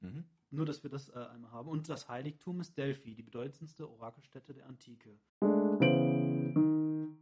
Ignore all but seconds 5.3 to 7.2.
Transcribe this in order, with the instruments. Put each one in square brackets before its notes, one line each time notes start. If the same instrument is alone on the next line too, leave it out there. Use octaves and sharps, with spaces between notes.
[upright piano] G#3 A3 D4
C#3 E3 B3 C5 D7 F#7
D#3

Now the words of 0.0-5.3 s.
Nur, dass wir das äh, einmal haben. Und das Heiligtum ist Delphi, die bedeutendste Orakelstätte der Antike.